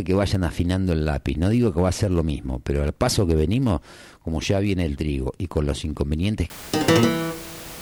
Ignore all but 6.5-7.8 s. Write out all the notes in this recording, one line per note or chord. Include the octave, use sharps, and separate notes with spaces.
D#3
C3
E3
A#2
E3